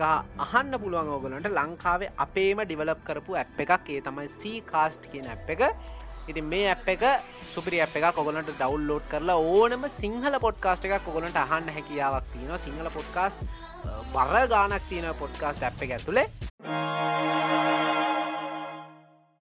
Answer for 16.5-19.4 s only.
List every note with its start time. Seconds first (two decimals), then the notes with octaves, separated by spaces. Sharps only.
16.65 D#3 D#4 C#5 F5 G#5 C6